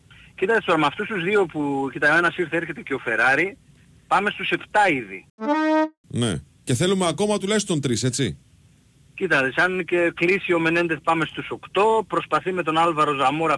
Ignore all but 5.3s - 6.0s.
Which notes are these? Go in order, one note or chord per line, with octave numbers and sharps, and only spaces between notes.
A3
D4
D#4